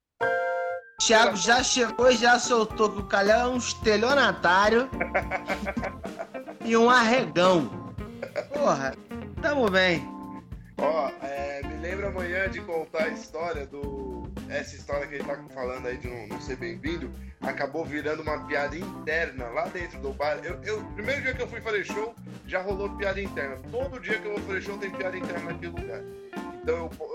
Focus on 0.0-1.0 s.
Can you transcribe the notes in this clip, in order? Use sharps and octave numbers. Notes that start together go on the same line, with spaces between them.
A#4 C5 F5 G6